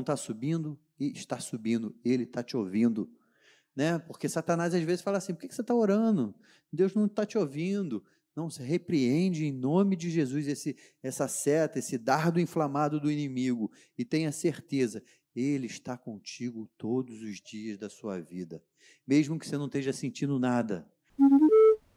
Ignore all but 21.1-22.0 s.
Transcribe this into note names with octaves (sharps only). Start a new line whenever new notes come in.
C#4
C#4
D#4
A4